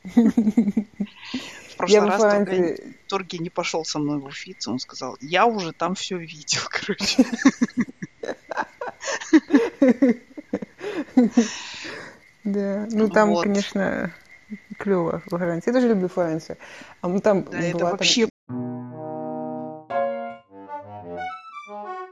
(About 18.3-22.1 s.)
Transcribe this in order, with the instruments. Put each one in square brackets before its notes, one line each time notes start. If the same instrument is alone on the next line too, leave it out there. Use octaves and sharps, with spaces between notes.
[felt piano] B2 [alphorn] D#3
[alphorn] D#3
[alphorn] A#3 [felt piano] C#5 F5 C6
[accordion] G2
D4
G#2
F2
F#5
E6
D6
G#3
F#4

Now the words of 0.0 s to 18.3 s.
В прошлый я раз Флоренции... Торги не пошел со мной в Уфицу. Он сказал, я уже там все видел, короче. Да, ну там, конечно, клево Флоренция. Я тоже люблю Флоренцию. А мы там да, это вообще там...